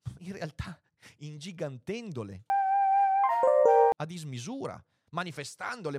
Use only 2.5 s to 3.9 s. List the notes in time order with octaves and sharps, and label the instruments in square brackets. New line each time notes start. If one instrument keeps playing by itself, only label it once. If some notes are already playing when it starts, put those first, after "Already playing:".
Already playing: [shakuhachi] G5
[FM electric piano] C6
[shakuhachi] F5 [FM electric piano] A#5
[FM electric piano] C5
D5
[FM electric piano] A#4 [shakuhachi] G5